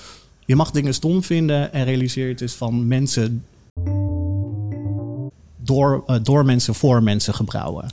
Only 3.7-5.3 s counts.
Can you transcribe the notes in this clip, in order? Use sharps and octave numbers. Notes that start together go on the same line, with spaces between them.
F2
G2 D4
F2
G2
A#2
G#2
A#2 D4
G#2
A#2
C3